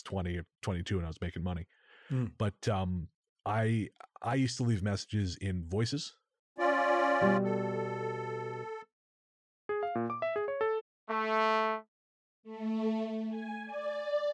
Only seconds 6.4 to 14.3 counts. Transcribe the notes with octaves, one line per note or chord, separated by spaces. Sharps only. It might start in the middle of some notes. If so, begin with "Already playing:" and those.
C#4 F4 D5
B2 G3
A4
G#4
F5
A#2
D6
E5
G#4
C#5
A4
A3
A3
G#5
D5